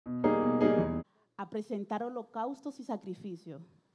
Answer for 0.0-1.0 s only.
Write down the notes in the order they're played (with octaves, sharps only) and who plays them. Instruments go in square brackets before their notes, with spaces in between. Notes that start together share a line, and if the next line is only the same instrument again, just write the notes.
[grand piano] B2
G3 A#3 D#4 G#4
B2
G3 A#3 D#4 G#4
E2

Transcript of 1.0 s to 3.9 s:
a presentar holocaustos y sacrificios.